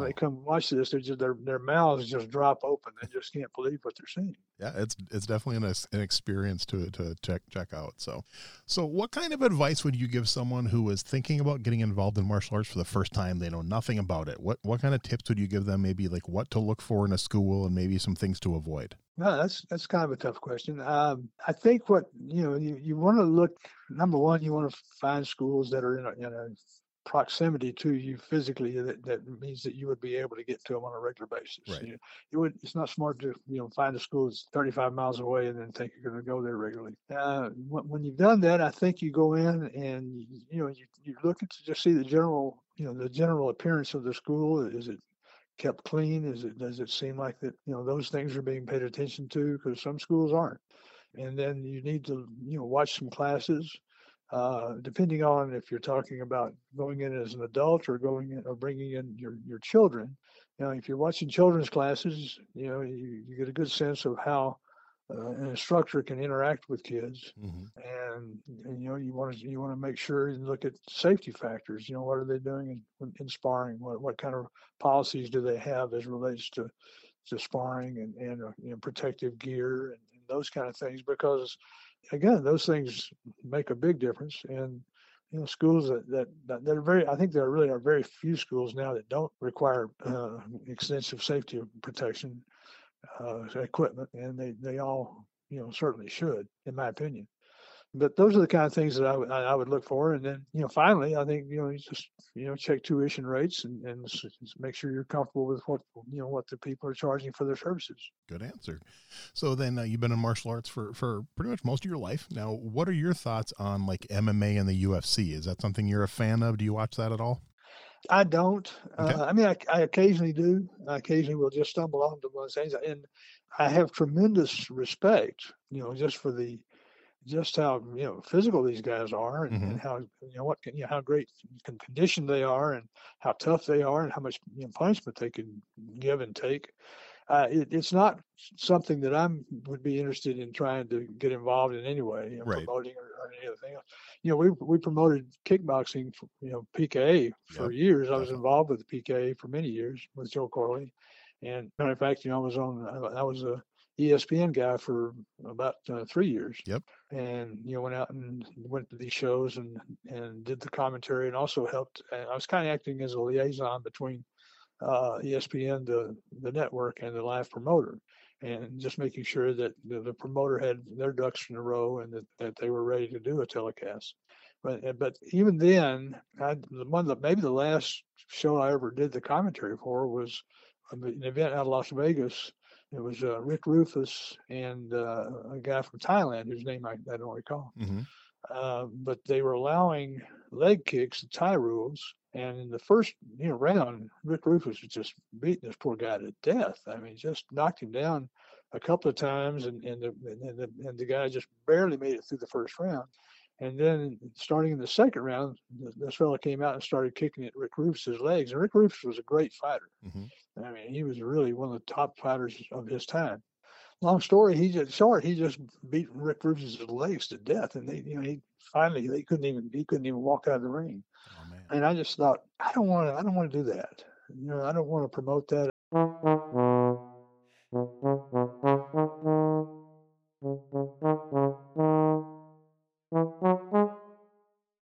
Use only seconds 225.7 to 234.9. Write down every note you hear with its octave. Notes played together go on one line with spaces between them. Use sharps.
E3
D#3
B2
B2
C#3
B2
C#3
D#3
D#3
C#3
C#3
D#3
C#3
D#3
E3
F#3
G#3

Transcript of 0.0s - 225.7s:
when they come watch this, they just their their mouths just drop open. They just can't believe what they're seeing. Yeah, it's it's definitely an, an experience to to check check out. So, so what kind of advice would you give someone who is thinking about getting involved in martial arts for the first time? They know nothing about it. What what kind of tips would you give them? Maybe like what to look for in a school and maybe some things to avoid. No, that's that's kind of a tough question. Um, I think what you know you, you want to look number one, you want to find schools that are in a, in a proximity to you physically that, that means that you would be able to get to them on a regular basis. Right. You, you would. It's not smart to you know find a school that's 35 miles away and then think you're going to go there regularly. Uh, when you've done that, I think you go in and you, you know you you look at to just see the general you know the general appearance of the school. Is it kept clean? Is it does it seem like that you know those things are being paid attention to? Because some schools aren't. And then you need to you know watch some classes. Uh, depending on if you're talking about going in as an adult or going in or bringing in your, your children. You know, if you're watching children's classes, you know, you, you get a good sense of how uh, an instructor can interact with kids, mm-hmm. and, and, you know you want to you want to make sure and look at safety factors. You know what are they doing in, in sparring? What what kind of policies do they have as relates to to sparring and and uh, you know, protective gear and, and, those kind of things? Because again, those things make a big difference. And you know, schools that that, that are very I think there really are very few schools now that don't require uh, extensive safety protection uh, equipment, and they they all you know certainly should, in my opinion. But those are the kind of things that I, w- I would look for, and then you know finally I think you know you just you know check tuition rates and, and make sure you're comfortable with what you know what the people are charging for their services. Good answer. So then uh, you've been in martial arts for for pretty much most of your life. Now, what are your thoughts on like MMA and the UFC? Is that something you're a fan of? Do you watch that at all? I don't. Okay. Uh, I mean, I, I, occasionally do. I occasionally will just stumble onto one of things, and I have tremendous respect, you know, just for the just how you know physical these guys are, and, mm-hmm. and how you know what can, you know how great can conditioned they are, and how tough they are, and how much you know, punishment they can give and take uh, it, it's not something that I'm would be interested in trying to get involved in anyway, you know, right. promoting or, or anything else. You know, we we promoted kickboxing, for, you know, PKA for yep. years. I was involved with the PKA for many years with Joe Corley, and matter of fact, you know, I was on. I was a ESPN guy for about uh, three years. Yep. And you know, went out and went to these shows and and did the commentary and also helped. And I was kind of acting as a liaison between uh, ESPN, the the network, and the live promoter, and just making sure that the, the, promoter had their ducks in a row and that, that they were ready to do a telecast. But but even then, I, the one that maybe the last show I ever did the commentary for was an event out of Las Vegas. It was uh, Rick Rufus and uh, a guy from Thailand whose name I, I don't recall. Mm-hmm. Uh, but they were allowing leg kicks, the Thai rules, and in the first you know round, Rick Rufus was just beating this poor guy to death. I mean, just knocked him down a couple of times, and and the and the, and the guy just barely made it through the first round. And then starting in the second round, this fellow came out and started kicking at Rick Rufus's legs. And Rick Rufus was a great fighter. Mm-hmm. I mean, he was really one of the top fighters of his time. Long story, he just short. He just beat Rick Rufus's legs to death, and they, you know, he finally they couldn't even he couldn't even walk out of the ring. Oh, and I just thought, I don't want to, I don't want to do that. You know, I don't want to promote that.